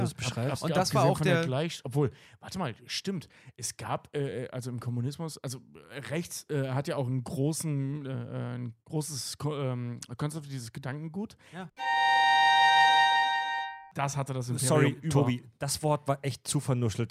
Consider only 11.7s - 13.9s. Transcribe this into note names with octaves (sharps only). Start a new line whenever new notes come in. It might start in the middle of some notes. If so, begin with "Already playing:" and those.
G5 A#5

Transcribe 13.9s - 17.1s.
Das hatte das Imperium Sorry, über. Tobi, das Wort war echt zu vernuschelt.